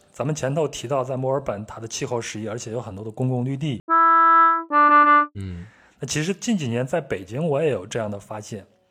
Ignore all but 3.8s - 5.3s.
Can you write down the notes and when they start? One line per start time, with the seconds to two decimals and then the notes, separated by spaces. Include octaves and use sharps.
3.90 E4
4.72 D4
4.89 D4
5.05 D4